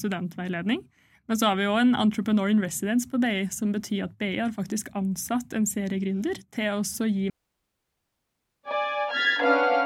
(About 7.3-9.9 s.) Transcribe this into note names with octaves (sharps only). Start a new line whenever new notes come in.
D5 G#5
F6 G#6 A6 B6
C#4 D4 B4 F5 F#5 F6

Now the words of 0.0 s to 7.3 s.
studentveiledning. Men så har vi òg en entrepreneur in residence på BI, som betyr at BI har faktisk ansatt en seriegründer til å gi